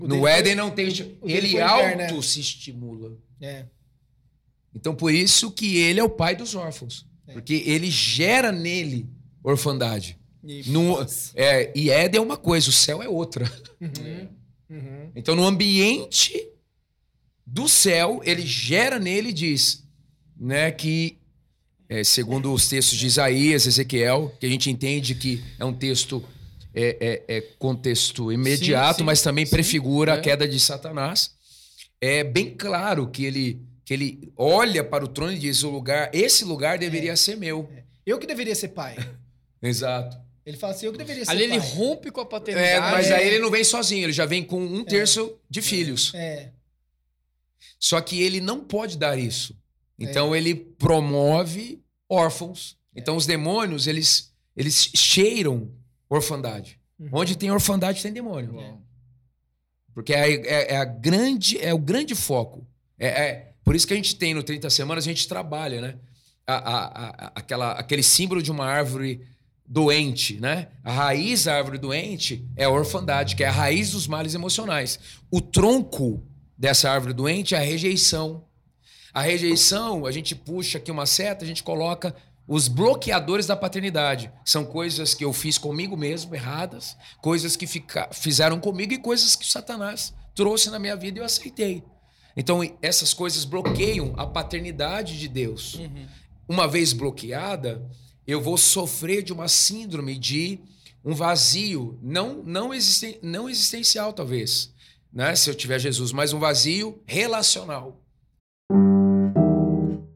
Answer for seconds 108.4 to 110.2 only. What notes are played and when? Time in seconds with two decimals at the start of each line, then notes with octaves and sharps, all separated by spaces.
108.70 G2 G3
109.36 E2 D#3 G3 E5